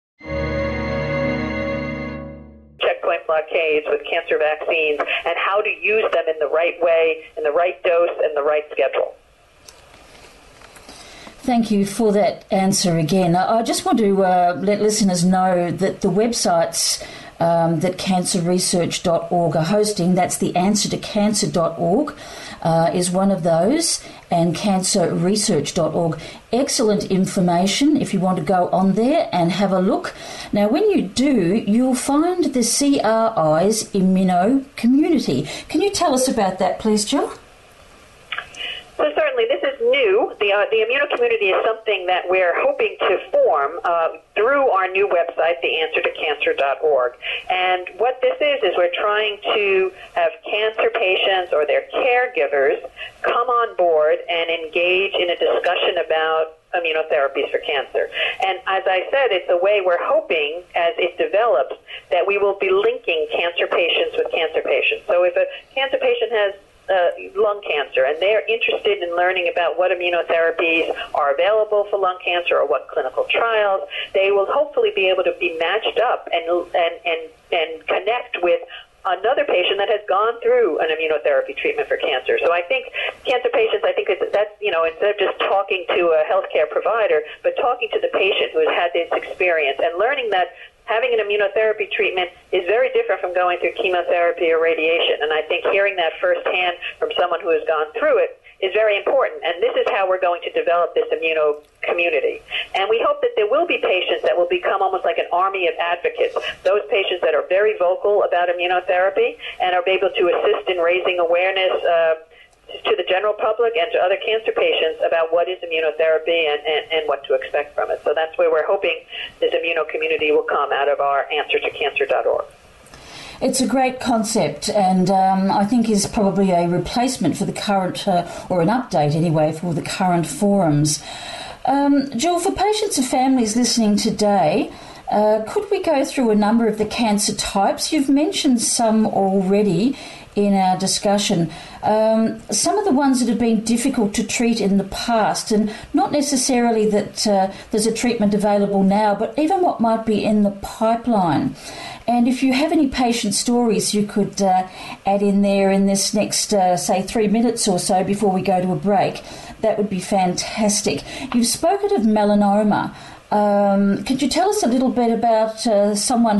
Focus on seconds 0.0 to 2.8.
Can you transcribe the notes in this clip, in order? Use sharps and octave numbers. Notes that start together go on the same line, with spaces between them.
D2 A#2 D#3 B3 C#5 C7